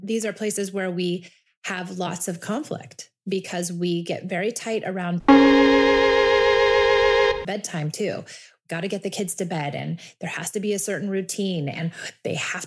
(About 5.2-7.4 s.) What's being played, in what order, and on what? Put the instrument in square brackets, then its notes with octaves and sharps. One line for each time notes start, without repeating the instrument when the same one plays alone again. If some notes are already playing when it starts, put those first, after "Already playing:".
[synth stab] C#4 [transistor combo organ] G#4 A#4 C5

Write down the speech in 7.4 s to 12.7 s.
bedtime too got to get the kids to bed and there has to be a certain routine and they have